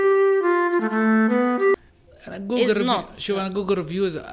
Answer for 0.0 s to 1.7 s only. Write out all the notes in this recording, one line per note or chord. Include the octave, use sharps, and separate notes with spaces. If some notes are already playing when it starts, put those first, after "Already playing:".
Already playing: G4
F4
F4
A3
A3
B3
G4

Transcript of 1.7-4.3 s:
Google review. شوف أنا Google reviews